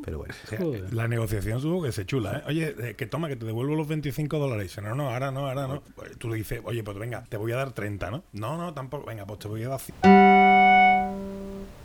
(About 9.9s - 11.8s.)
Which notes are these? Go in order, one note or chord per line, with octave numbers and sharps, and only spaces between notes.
G3 F#5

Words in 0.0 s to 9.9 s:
Pero bueno, o sea. La negociación tuvo que ser chula, ¿eh? Oye, eh, que toma, que te devuelvo los 25 dólares. Dice, no, no, ahora no, ahora no. Pues Tú le dices, oye, pues venga, te voy a dar 30, ¿no? No, no, tampoco. Venga, pues te voy a dar...